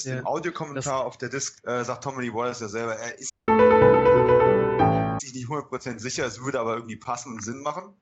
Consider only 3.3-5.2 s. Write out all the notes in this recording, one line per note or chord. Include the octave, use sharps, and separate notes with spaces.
A3 A4
B4
A4
C2 B4
A4
B4
B2 A4
B4
A4
G3
A1 G5